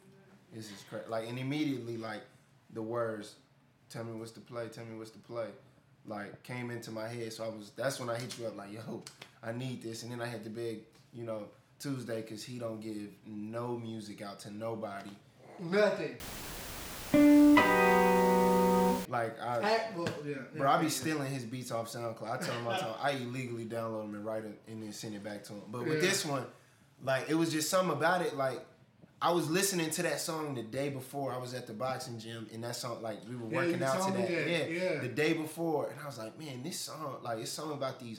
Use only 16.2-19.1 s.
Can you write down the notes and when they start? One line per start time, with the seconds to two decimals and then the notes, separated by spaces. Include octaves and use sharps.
17.14 D4
17.57 F#3 B3 G4 D#5 B5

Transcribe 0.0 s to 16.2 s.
this is crazy. Like, and immediately like the words, "Tell me what's the play," "Tell me what's the play," like came into my head. So I was that's when I hit you up like, yo, I need this, and then I had to beg, you know. Tuesday, cause he don't give no music out to nobody. nothing.